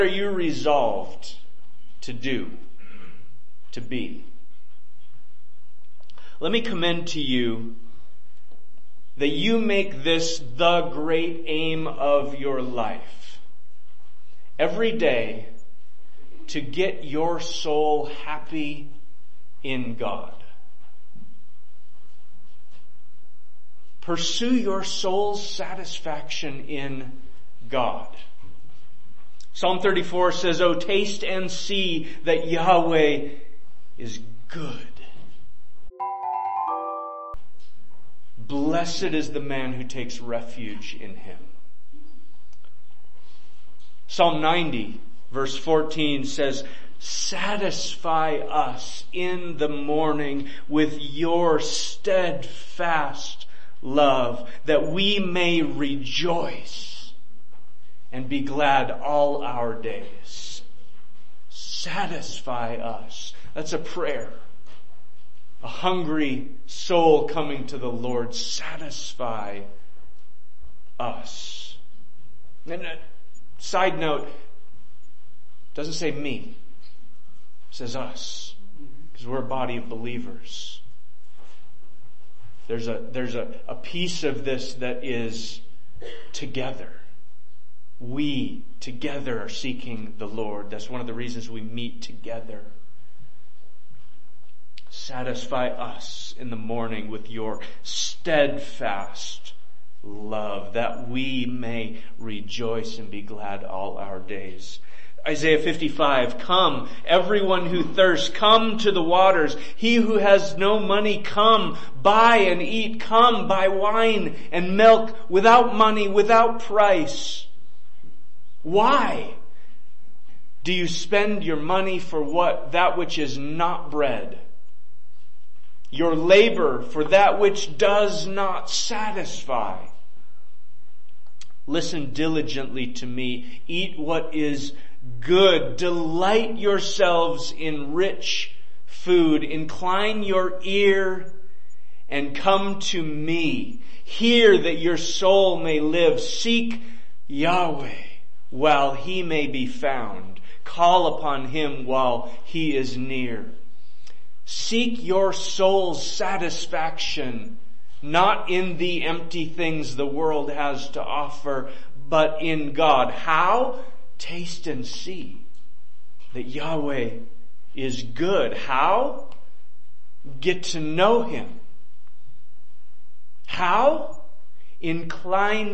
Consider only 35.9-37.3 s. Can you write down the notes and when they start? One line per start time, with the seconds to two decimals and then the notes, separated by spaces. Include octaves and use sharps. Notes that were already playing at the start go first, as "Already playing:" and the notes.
Already playing: F#4 C5
36.00 G5 B5
36.23 F#5 A5
36.33 G5 B5
36.45 G5 B5
36.56 A5 C6
36.67 E4 B4 D5 B5 D6